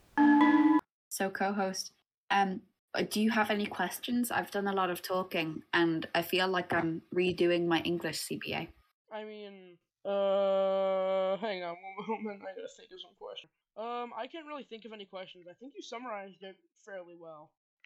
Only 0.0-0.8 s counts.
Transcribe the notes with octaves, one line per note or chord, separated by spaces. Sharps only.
A#3 D4
D#4